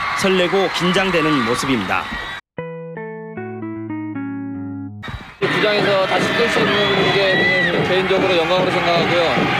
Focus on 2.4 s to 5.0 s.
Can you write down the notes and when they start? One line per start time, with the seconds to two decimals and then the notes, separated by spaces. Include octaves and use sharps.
2.58 E3 B4
2.97 A3 A4
3.37 A2 F#4
3.62 E4
3.76 A2
3.90 D#4
4.15 F#3 C#4
4.55 G#2